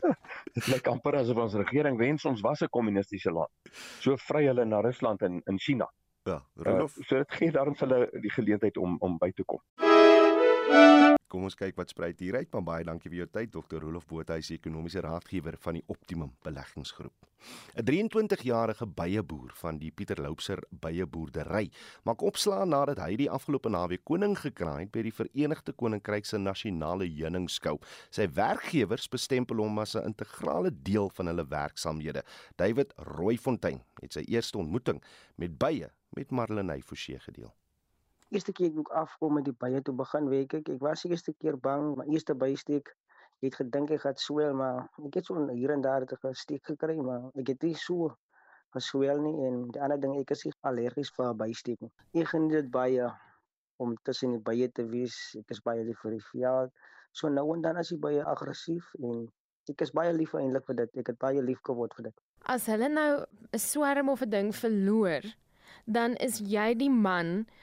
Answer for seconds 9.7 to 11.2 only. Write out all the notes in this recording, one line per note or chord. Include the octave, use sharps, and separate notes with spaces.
E4 G4 G#4 D#5 E5
A4 B4
D4 E5 F#5